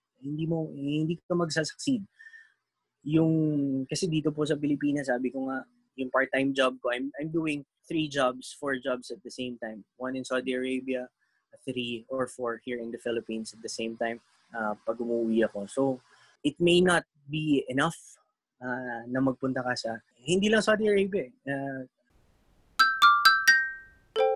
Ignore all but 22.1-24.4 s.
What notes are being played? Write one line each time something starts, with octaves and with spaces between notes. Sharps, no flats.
E6 G6
D6 F6
E6 G6
G6 A#6
A4 C5 G5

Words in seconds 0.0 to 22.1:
hindi mo hindi ka magsasucceed. Yung kasi dito po sa Pilipinas, sabi ko nga, yung part-time job ko, I'm I'm doing three jobs, four jobs at the same time. One in Saudi Arabia, three or four here in the Philippines at the same time. Uh, pag umuwi ako. So, it may not be enough uh, na magpunta ka sa hindi lang Saudi Arabia. Uh,